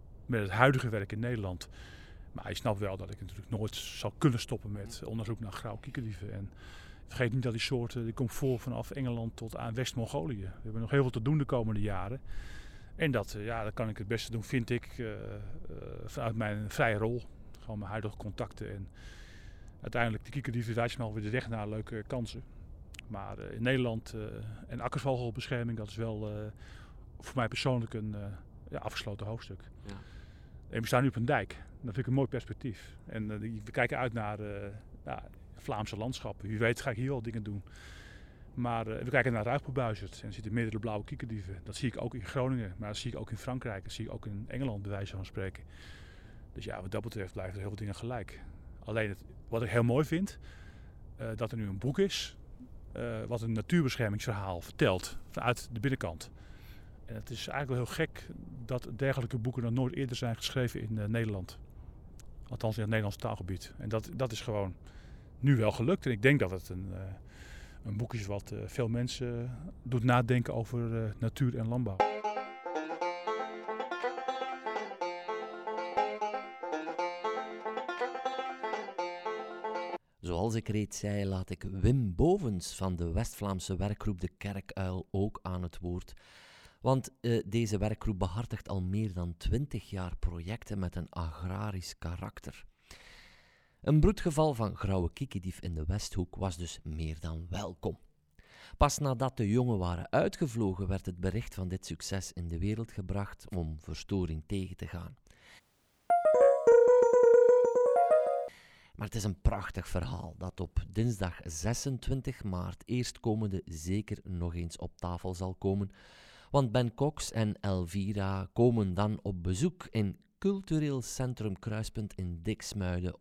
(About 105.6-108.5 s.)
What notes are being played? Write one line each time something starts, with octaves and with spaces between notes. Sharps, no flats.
F5
D#5
B4
C#5
A#4
B4
B4
A#4
B4
A#4
B4
B4
A#4
B4
C#5
F5
D#5
D#5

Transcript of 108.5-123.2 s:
Maar het is een prachtig verhaal dat op dinsdag 26 maart eerstkomende zeker nog eens op tafel zal komen. Want Ben Cox en Elvira komen dan op bezoek in Cultureel Centrum Kruispunt in Diksmuiden